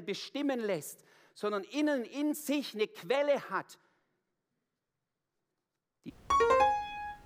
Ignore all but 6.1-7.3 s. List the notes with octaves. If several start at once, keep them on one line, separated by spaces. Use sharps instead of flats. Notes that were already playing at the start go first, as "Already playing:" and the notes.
C#6
A#4
C5
G#5